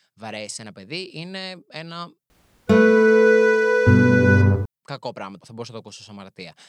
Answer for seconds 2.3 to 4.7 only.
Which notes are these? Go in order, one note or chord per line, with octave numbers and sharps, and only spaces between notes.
A3 B4
G2 B2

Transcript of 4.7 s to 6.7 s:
κακό πράγμα. Θα μπορούσα να το ακούσω ως αμαρτία.